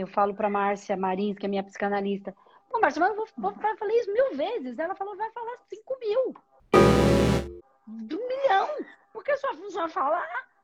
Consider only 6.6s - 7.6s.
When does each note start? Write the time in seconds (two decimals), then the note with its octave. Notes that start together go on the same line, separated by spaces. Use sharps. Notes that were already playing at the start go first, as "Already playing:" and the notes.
6.74 C#2 B2 E3 G3 C#4 F4 G4 A4